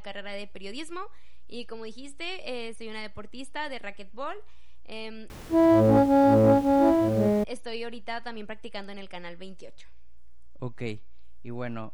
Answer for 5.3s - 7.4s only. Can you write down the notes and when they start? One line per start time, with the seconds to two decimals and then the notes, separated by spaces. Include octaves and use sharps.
5.52 E4
5.70 A2
5.88 C#4
6.06 C#4
6.24 A2
6.43 C#4
6.62 C#4
6.80 E4
6.98 A2
7.15 G#3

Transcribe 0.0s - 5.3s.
carrera de Periodismo. Y como dijiste, eh, soy una deportista de racquetball. Em,